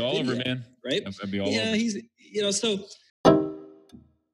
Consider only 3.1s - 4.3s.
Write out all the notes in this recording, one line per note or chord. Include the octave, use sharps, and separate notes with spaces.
C3 D#3 C4 D#4 E4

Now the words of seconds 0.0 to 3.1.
Be all video, over, man. Right? I'd be all yeah, over. he's you know so